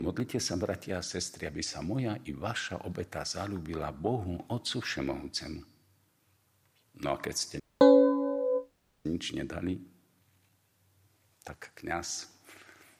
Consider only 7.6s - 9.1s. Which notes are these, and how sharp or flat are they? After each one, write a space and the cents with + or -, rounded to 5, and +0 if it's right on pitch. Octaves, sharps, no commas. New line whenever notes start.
C#4 +15 B4 +40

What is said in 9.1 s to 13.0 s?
nič nedali, tak kňaz,